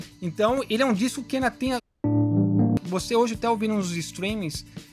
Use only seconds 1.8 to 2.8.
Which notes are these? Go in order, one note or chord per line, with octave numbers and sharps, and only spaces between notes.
A2 D4
E3
G3
A2 A#3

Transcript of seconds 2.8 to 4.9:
Você hoje está ouvindo nos streamings,